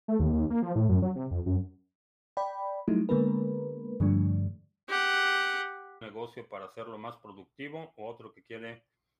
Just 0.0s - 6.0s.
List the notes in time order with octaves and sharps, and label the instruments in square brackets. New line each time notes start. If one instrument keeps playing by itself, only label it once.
[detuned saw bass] A3
D#2
D#2
A#3
F3
A2
F#2
F#3
C3
F2
F#2
[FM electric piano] D5 G5 B5
F#3 G3 A3 D#4 E4
D3 G#3 A#3 B3 A#4 B4
G2 D3 F3 G3 A3 D4
[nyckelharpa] G4 F#5